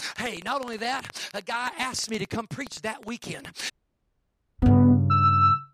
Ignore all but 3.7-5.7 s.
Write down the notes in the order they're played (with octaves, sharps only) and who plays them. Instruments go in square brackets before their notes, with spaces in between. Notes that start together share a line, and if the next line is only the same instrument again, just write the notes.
[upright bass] G2 C#3 [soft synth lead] B3
[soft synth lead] E6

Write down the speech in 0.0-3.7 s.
hey, not only that, a guy asked me to come preach that weekend.